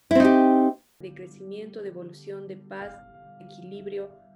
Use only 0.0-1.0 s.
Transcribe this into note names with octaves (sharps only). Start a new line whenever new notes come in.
C4 D#4 E4 G4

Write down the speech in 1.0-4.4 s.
de crecimiento, de evolución, de paz, de equilibrio,